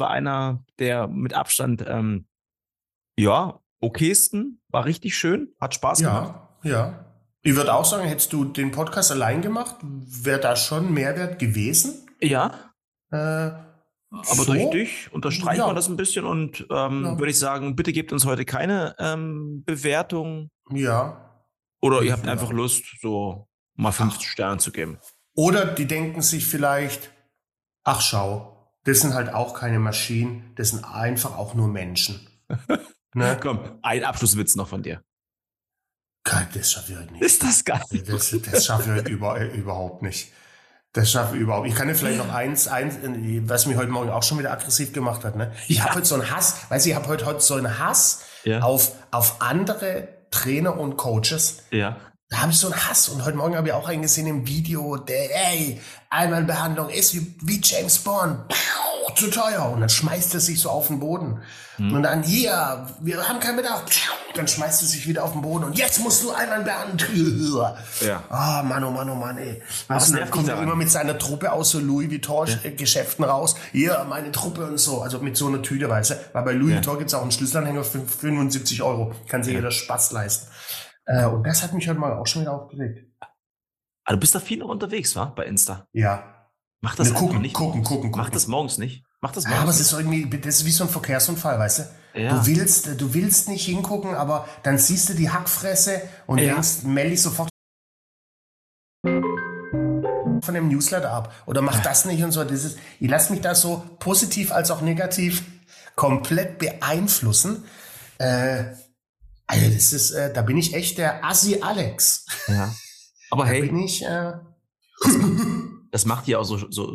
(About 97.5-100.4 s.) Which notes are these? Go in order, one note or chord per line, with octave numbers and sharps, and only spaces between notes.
F3 C4 F#4 C5 D#6 C7
G#4 A4 B5 C6
G6
A1 C3 D#4 D5
G4 G#4 B4 C5 G5 A5
C#3 E3 A#3